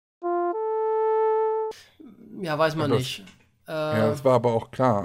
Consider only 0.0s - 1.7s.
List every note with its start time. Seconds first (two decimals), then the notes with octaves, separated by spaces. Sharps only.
0.24 F4
0.54 A4